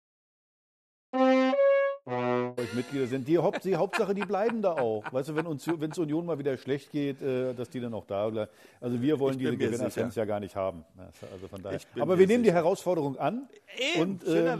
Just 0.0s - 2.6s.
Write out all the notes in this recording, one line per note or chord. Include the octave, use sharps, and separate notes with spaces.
C4
C#5
B2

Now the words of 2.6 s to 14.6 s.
euch Mitglieder sind, die, Haupt, die Hauptsache, die bleiben da auch. Weißt du, wenn uns, wenn es Union mal wieder schlecht geht, äh, dass die dann auch da bleiben. Also wir wollen diese Gewinnerfans ja gar nicht haben. Also von daher. Aber wir nehmen sicher. die Herausforderung an. Eben, und, äh, schöner